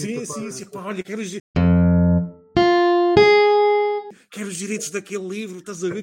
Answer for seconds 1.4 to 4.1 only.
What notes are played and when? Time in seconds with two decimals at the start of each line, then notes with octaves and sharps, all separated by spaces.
1.56 F2
2.57 F4
3.17 G#4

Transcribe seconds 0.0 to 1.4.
Sim, sim, sim. Pá, olha, quero,